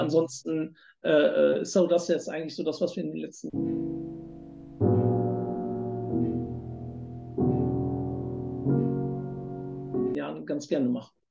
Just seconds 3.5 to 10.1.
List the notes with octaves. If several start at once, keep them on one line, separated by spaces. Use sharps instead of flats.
C#2 C#3 E3 A#3
A#1 A#2 F#3 B3
E1 E2 B2 A#3 E4
E1 E2 C#3 F#3 C#4
C#2 C#3 F#3 A#3
B2 G#3 C#4 F#4